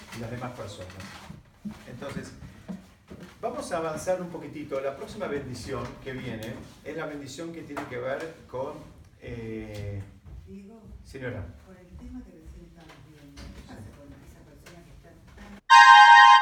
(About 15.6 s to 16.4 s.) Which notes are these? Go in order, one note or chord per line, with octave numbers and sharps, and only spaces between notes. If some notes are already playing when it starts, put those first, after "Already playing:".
G#5 A#5 C6 G6 A#6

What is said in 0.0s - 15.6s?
y las demás personas. Entonces, vamos a avanzar un poquitito. La próxima bendición que viene es la bendición que tiene que ver con... Eh, señora. Por el tema que recién estamos viendo, ¿qué pasa con esa persona que está tan